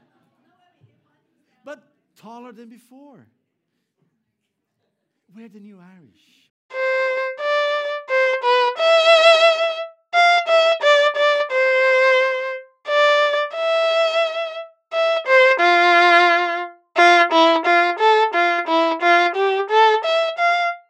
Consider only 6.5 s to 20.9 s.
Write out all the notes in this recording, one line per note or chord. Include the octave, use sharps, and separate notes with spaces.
C5
D5
C5
B4
E5
F5
E5
D5
D5
C5
D5
E5
E5
C5
F4
F4
E4
F4
A4
F4
E4
F4
G4
A4
E5
F5